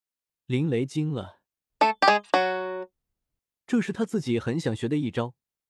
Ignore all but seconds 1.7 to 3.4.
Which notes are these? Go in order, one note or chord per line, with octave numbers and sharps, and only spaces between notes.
A3 A4
G4
G#3 G#4
F#3 F#4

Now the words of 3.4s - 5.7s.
这是他自己很想学的一招，